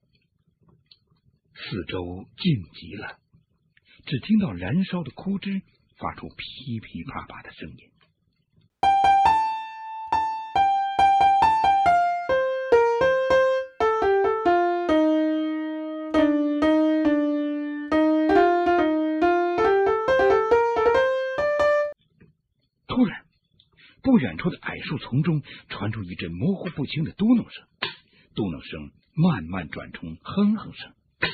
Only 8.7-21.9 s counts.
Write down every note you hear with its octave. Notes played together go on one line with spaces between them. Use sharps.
G5
G5
A5
A5
G5
G5
G5
A5
G5
F5
C5
A#4
C5
C5
A4
G4
A4
F4
D#4
D#4
D4
D#4
D4
D#4
G4
F4
F4
D#4
F4
A4
G4
A4
C5
G4
A4
A#4
A4
A#4
C5
D5
D5